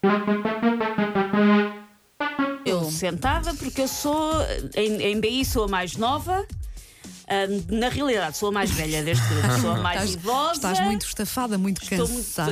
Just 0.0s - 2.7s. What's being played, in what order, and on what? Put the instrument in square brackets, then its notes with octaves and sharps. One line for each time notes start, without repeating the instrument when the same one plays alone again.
[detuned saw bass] G3
G#3
G#3
A3
A#3
A3
G#3
G3
G#3
D4
C#4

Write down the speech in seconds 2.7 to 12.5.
Eu sentada, porque eu sou, em, em BI sou a mais nova. Ah, na realidade, sou a mais velha deste grupo, sou a mais Estás, idosa. estás muito estafada, muito Estou cansada.